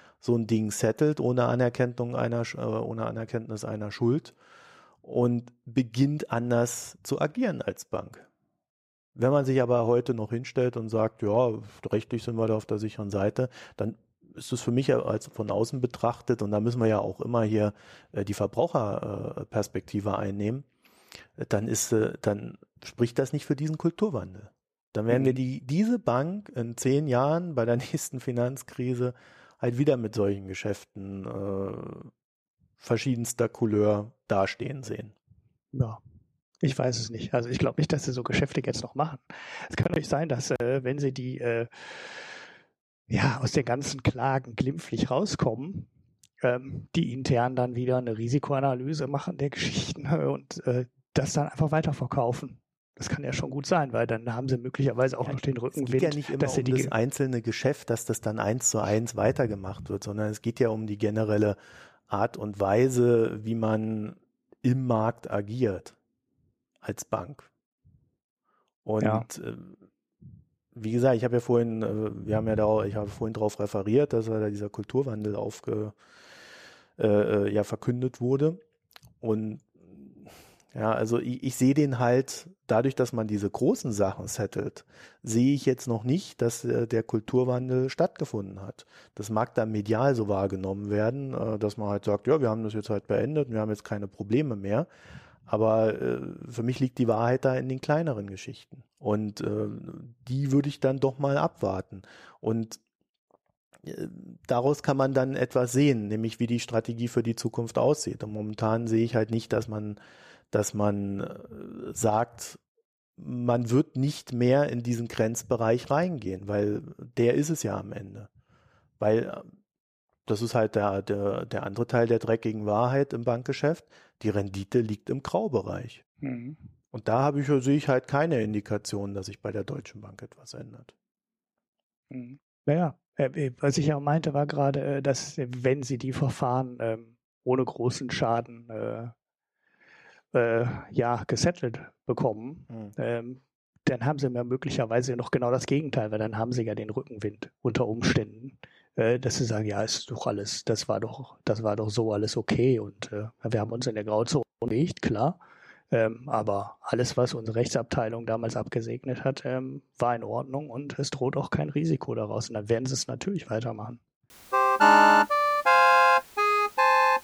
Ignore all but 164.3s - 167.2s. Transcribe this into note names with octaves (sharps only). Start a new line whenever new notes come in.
G4 C5
G#3 D4 D#4 A5 F6 F#6
D5
C5 F5 G#5
G#4 G#5
C5 G#5 A5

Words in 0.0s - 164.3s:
so ein Ding settelt ohne Anerkennung einer, äh, ohne Anerkenntnis einer Schuld und beginnt anders zu agieren als Bank. Wenn man sich aber heute noch hinstellt und sagt, ja, rechtlich sind wir da auf der sicheren Seite, dann ist es für mich als von außen betrachtet, und da müssen wir ja auch immer hier äh, die Verbraucherperspektive einnehmen, dann ist, äh, dann spricht das nicht für diesen Kulturwandel. Dann werden wir mhm. die, diese Bank in zehn Jahren bei der nächsten Finanzkrise halt wieder mit solchen Geschäften äh, verschiedenster Couleur dastehen sehen. Ja. Ich weiß es nicht. Also ich glaube nicht, dass sie so Geschäfte jetzt noch machen. Es kann nicht sein, dass äh, wenn sie die äh, ja aus den ganzen Klagen glimpflich rauskommen, ähm, die intern dann wieder eine Risikoanalyse machen der Geschichten und äh, das dann einfach weiterverkaufen. Das kann ja schon gut sein, weil dann haben sie möglicherweise auch ja, noch den Rückenwind. Es geht ja nicht immer dass um das einzelne Geschäft, dass das dann eins zu eins weitergemacht wird, sondern es geht ja um die generelle Art und Weise, wie man im Markt agiert als Bank. Und ja. äh, wie gesagt, ich habe ja vorhin, äh, wir haben ja da, ich habe vorhin darauf referiert, dass da dieser Kulturwandel aufge, äh, äh, ja verkündet wurde. Und ja, also ich, ich sehe den halt dadurch, dass man diese großen Sachen settelt, sehe ich jetzt noch nicht, dass äh, der Kulturwandel stattgefunden hat. Das mag dann medial so wahrgenommen werden, äh, dass man halt sagt, ja, wir haben das jetzt halt beendet, wir haben jetzt keine Probleme mehr. Aber äh, für mich liegt die Wahrheit da in den kleineren Geschichten. Und äh, die würde ich dann doch mal abwarten. Und äh, daraus kann man dann etwas sehen, nämlich wie die Strategie für die Zukunft aussieht. Und momentan sehe ich halt nicht, dass man dass man äh, sagt, man wird nicht mehr in diesen Grenzbereich reingehen, weil der ist es ja am Ende. Weil äh, das ist halt der, der, der andere Teil der dreckigen Wahrheit im Bankgeschäft. Die Rendite liegt im Graubereich. Mhm. Und da habe ich, sehe ich halt keine Indikation, dass sich bei der Deutschen Bank etwas ändert. Mhm. Naja, äh, was ich auch meinte, war gerade, dass wenn sie die Verfahren ähm, ohne großen Schaden äh, ja gesettelt bekommen, mhm. ähm, dann haben sie ja möglicherweise noch genau das Gegenteil, weil dann haben sie ja den Rückenwind unter Umständen, äh, dass sie sagen, ja, ist doch alles, das war doch, das war doch so alles okay und äh, wir haben uns in der Grauzone nicht, klar. Ähm, aber alles, was unsere Rechtsabteilung damals abgesegnet hat, ähm, war in Ordnung und es droht auch kein Risiko daraus. Und dann werden sie es natürlich weitermachen.